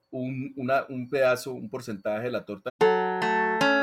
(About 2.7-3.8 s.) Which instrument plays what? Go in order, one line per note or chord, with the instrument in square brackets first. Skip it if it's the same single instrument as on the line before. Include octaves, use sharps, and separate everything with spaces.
[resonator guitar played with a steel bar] F#3 [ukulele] A4
[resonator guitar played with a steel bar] A3
C#4